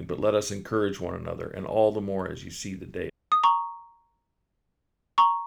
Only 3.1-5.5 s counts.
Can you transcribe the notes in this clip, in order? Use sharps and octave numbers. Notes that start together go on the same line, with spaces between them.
D#6
A#5 C#6
A#5 C#6